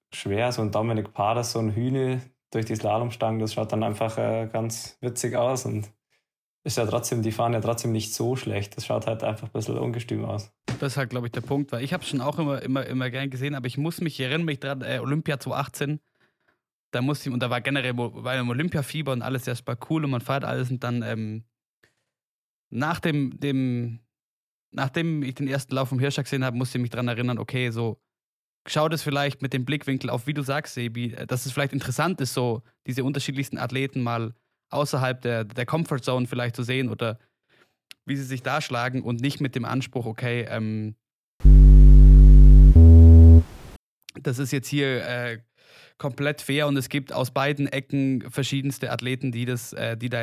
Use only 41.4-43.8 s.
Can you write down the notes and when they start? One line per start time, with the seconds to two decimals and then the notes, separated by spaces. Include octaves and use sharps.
41.44 G1
42.75 E2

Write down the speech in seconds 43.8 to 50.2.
das ist jetzt hier äh, komplett fair und es gibt aus beiden Ecken verschiedenste Athleten, die das, äh, die da